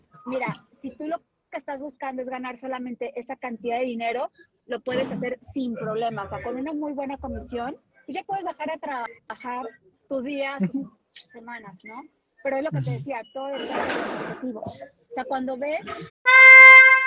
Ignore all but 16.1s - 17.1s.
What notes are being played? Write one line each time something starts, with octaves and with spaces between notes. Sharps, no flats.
C5